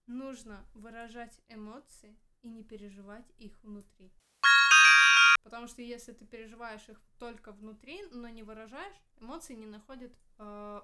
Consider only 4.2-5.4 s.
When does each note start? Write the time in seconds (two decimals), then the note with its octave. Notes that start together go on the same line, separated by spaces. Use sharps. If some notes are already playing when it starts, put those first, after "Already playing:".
4.44 C#6 F6 G#6 A#6
4.71 D#6 G6 D#7 F7
4.85 D7
5.17 F6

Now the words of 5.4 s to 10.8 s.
Потому что если ты переживаешь их только внутри, но не выражаешь, эмоции не находят э,